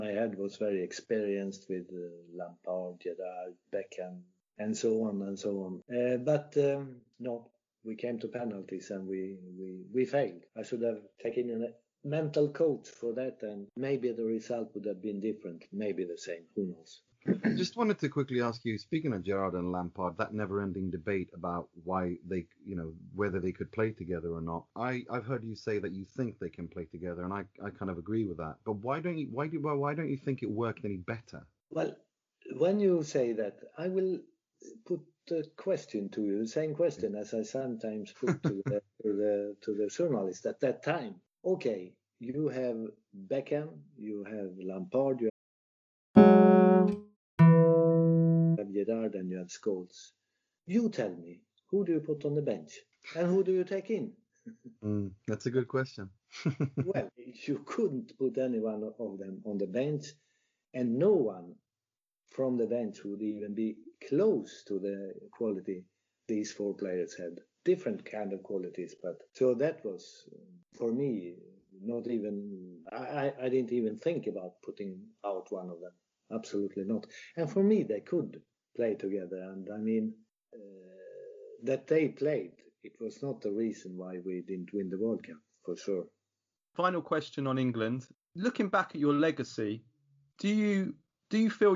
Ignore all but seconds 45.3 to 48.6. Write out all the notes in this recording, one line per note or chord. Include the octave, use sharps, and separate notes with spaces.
F#3 G#3
E3